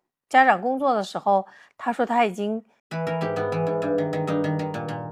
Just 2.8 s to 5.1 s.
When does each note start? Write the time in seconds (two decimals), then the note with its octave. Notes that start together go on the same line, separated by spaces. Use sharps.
2.91 E3 B4
3.07 E3 A#4
3.21 G#2 G4
3.36 G#2 B3
3.52 E3
3.67 G#2
3.82 G2
3.98 D#3
4.13 D#3
4.27 G2 D#4
4.44 D#3
4.59 D#3
4.74 A#2
4.88 A#2